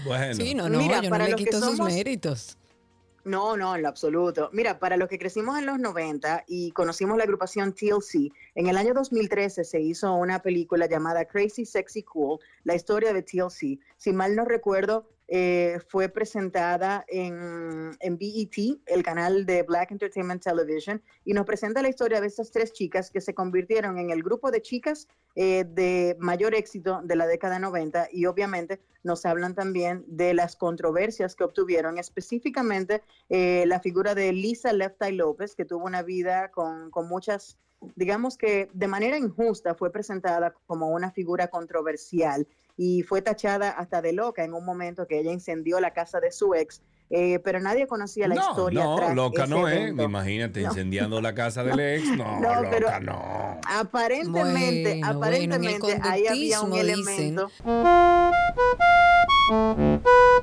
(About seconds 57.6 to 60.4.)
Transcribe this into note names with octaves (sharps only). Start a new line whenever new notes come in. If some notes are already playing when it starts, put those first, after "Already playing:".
A#3
F4
F5
B4
F5
C#6
A3
D2
B4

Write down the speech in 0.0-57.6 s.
Bueno. Sí, no, no, Mira, yo no le quito sus méritos. No, no, en lo absoluto. Mira, para los que crecimos en los 90 y conocimos la agrupación TLC, en el año 2013 se hizo una película llamada Crazy Sexy Cool, la historia de TLC. Si mal no recuerdo, eh, fue presentada en, en, BET, el canal de Black Entertainment Television, y nos presenta la historia de estas tres chicas que se convirtieron en el grupo de chicas eh, de mayor éxito de la década 90 y obviamente nos hablan también de las controversias que obtuvieron, específicamente eh, la figura de Lisa Left López, que tuvo una vida con, con muchas digamos que de manera injusta fue presentada como una figura controversial y fue tachada hasta de loca en un momento que ella incendió la casa de su ex. Eh, pero nadie conocía la historia. No, loca no es. Imagínate incendiando la casa del ex. No, loca no. Aparentemente, aparentemente ahí había un elemento.